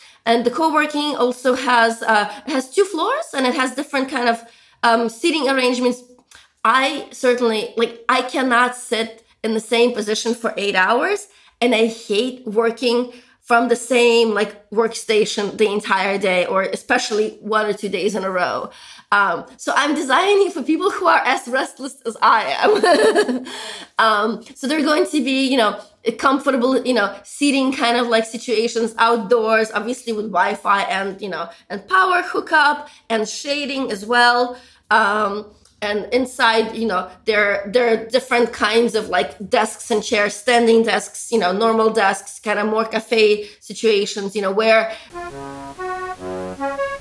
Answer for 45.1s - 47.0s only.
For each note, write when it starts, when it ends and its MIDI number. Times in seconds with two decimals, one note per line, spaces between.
45.14 45.28 65
45.28 45.71 49
45.78 46.12 66
46.16 46.53 42
46.59 46.75 61
46.77 46.96 73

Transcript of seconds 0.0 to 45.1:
And the co-working also has uh, has two floors and it has different kind of um, seating arrangements. I certainly like i cannot sit in the same position for eight hours. And I hate working from the same like workstation the entire day or especially one or two days in a row. Um, so I'm designing for people who are as restless as I am. um, so they're going to be, you know, comfortable, you know, seating kind of like situations outdoors, obviously with Wi-Fi and, you know, and power hookup and shading as well. Um, and inside you know there there are different kinds of like desks and chairs standing desks you know normal desks kind of more cafe situations you know where